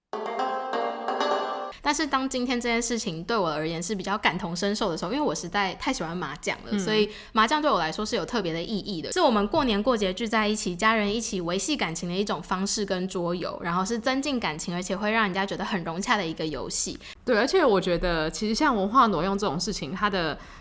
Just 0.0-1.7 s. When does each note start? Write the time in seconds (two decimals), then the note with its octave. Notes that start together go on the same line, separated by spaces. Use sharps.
0.13 A3
0.26 A#3
0.39 C4
0.73 A#3 D4
1.08 C4
1.20 D4
1.31 C4